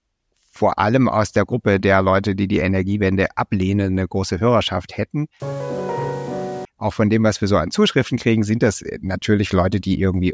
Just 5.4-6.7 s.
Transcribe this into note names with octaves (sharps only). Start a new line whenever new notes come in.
C#3 C#5
B4
F#3 B3 D4
B4
A#4
C#3 B4
F#3 B3 D4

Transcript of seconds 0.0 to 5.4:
vor allem aus der Gruppe der Leute, die die Energiewende ablehnen, eine große Hörerschaft hätten.